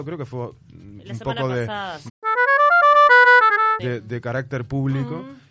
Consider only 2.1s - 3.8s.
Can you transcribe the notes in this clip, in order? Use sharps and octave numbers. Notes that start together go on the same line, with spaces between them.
A4
B4
C#5
D5
F5
D5
D5
B4
B4
A4
G#4
A4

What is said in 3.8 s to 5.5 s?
de- de carácter público